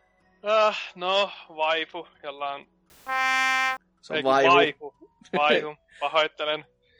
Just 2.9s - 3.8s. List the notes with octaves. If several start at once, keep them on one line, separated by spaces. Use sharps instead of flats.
C4